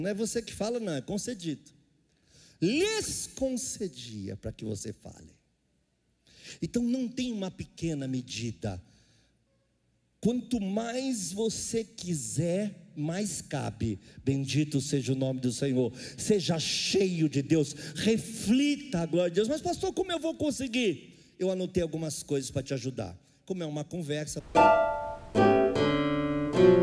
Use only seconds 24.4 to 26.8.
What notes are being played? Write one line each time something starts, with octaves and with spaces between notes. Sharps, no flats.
D5 E5 F5 A5
A3 B3 C#4 G4
D3 C#4
B2 F3 F#3